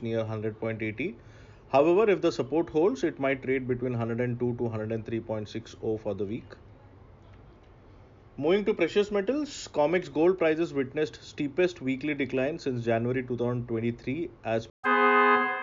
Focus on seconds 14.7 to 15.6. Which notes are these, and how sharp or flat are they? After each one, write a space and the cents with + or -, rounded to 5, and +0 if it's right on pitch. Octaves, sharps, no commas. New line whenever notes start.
B3 +25 G#4 +0 C5 +0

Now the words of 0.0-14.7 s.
near 100.80 However, if the support holds, it might trade between 102 to 103.60 for the week. Moving to precious metals, COMEX gold prices witnessed steepest weekly decline since January 2023 as